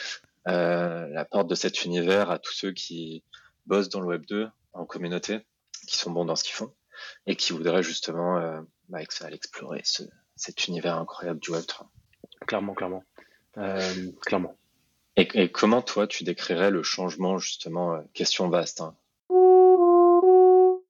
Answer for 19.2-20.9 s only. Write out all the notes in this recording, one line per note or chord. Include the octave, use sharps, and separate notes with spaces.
F#4
F4
F#4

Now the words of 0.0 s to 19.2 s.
euh, la porte de cet univers à tous ceux qui bossent dans le Web 2 en communauté, qui sont bons dans ce qu'ils font et qui voudraient justement euh, bah, explorer ce, cet univers incroyable du Web3. Clairement, clairement. Euh, clairement. Et, comment toi tu décrirais le changement justement, euh, question vaste, hein.